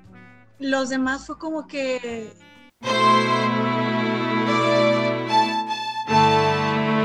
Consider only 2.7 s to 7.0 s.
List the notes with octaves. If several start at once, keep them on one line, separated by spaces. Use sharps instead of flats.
B2 A3 E4 C5
D5
A5
A5
G2 D3 A3 E4 A5